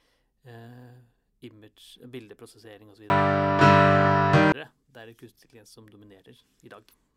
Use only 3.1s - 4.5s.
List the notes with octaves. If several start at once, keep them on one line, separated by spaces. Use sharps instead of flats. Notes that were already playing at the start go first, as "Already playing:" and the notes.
Already playing: G2 D3 G3 D4
G2 D3 G3 D4
D#3 G3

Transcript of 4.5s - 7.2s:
Det er kunstig intelligens som dominerer i dag